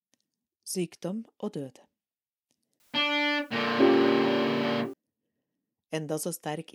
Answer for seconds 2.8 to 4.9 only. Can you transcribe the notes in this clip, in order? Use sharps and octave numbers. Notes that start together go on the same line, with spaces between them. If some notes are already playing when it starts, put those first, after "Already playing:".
D4
A#2 D3
C#4 F4 G4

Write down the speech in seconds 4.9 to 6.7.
Enda så sterk